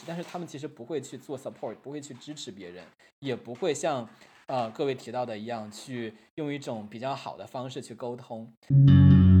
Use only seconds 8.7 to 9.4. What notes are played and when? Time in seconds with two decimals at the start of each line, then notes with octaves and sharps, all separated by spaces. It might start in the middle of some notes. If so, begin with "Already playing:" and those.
Already playing: C#3
8.87 F#2
9.10 F#2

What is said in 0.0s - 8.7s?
但是他们其实不会去做 support，不会去支持别人，也不会像呃各位提到的一样，去用一种比较好的方式去沟通。